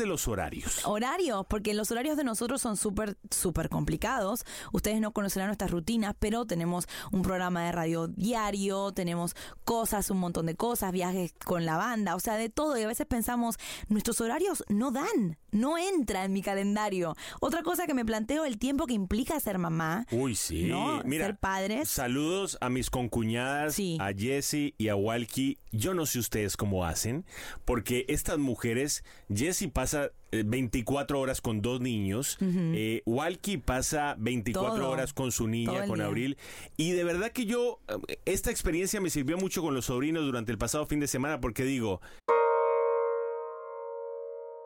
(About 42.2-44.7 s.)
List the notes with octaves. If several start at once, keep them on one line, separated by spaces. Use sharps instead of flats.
A#4 C5 C#5 D#5